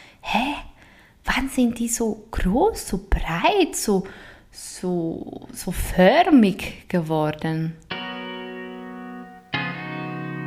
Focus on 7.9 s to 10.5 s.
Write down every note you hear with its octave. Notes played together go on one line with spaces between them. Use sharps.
F#3 B3 F#4 A#4
C#3 F3 B3 F4 G#4
D#4 F#4